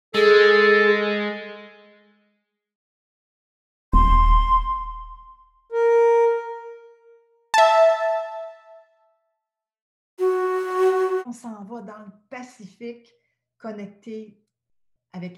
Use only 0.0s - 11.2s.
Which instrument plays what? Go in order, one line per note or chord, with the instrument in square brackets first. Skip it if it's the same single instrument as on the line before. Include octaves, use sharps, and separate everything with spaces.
[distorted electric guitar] G#3 [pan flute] G#4 [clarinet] A4
[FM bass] D#1 [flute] C6
[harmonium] A#4
[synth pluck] E5 A5
[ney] F#4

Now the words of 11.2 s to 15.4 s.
on s'en va dans le Pacifique, connecté avec